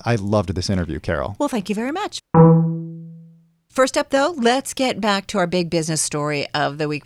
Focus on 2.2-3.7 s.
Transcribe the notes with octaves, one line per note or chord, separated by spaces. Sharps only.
E3